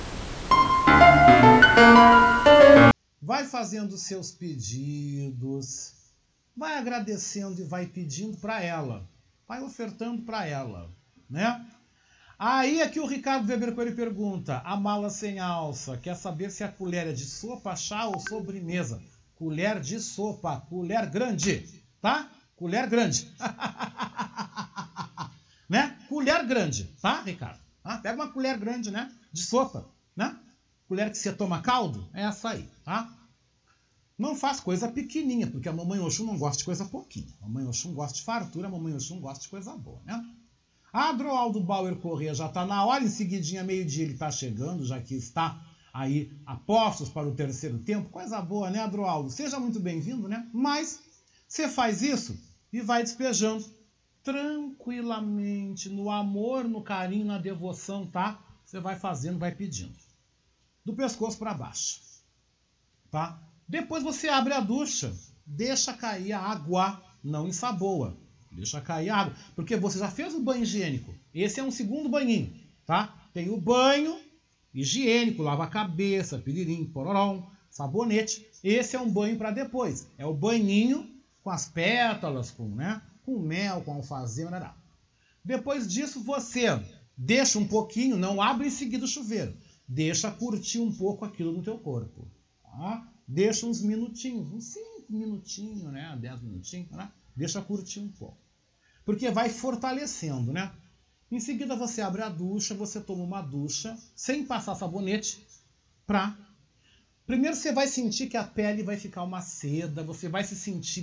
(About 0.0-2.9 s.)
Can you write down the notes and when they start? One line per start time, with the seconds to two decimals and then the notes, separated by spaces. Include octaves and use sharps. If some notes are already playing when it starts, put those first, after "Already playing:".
0.51 C6
0.87 D2
1.01 F5
1.28 B2
1.43 A4
1.62 F#6
1.77 A#3
1.96 B5
2.12 F6
2.46 D4
2.61 C#4
2.76 A#2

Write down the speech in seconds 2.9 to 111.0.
vai fazendo seus pedidos, vai agradecendo e vai pedindo para ela, vai ofertando para ela, né? Aí é que o Ricardo Weber Coelho pergunta: a mala sem alça, quer saber se a colher é de sopa, chá ou sobremesa? Colher de sopa, colher grande, tá? Colher grande. né? Colher grande, tá, Ricardo? Tá? Pega uma colher grande, né? De sopa, né? Colher que você toma caldo, é essa aí, tá? Não faz coisa pequenininha, porque a mamãe Oxum não gosta de coisa pouquinha. A mamãe Oxum gosta de fartura, a mamãe Oxum gosta de coisa boa, né? Adroaldo Bauer Corrêa já está na hora, em seguidinha, meio-dia, ele está chegando, já que está aí a postos para o terceiro tempo. Coisa boa, né, Adroaldo? Seja muito bem-vindo, né? Mas você faz isso e vai despejando tranquilamente, no amor, no carinho, na devoção, tá? Você vai fazendo, vai pedindo. Do pescoço para baixo, tá? Depois você abre a ducha, deixa cair a água, não ensaboa. Deixa cair a água, porque você já fez o banho higiênico. Esse é um segundo banhinho, tá? Tem o banho higiênico, lava a cabeça, piririm, pororão, sabonete. Esse é um banho para depois. É o banhinho com as pétalas, com, né? com mel, com alfazema, né? Depois disso, você deixa um pouquinho, não abre em seguida o chuveiro. Deixa curtir um pouco aquilo no teu corpo. Tá? Deixa uns minutinhos, uns 5 minutinhos, né? 10 minutinhos, né? Deixa curtir um pouco. Porque vai fortalecendo, né? Em seguida você abre a ducha, você toma uma ducha sem passar sabonete para Primeiro você vai sentir que a pele vai ficar uma seda, você vai se sentir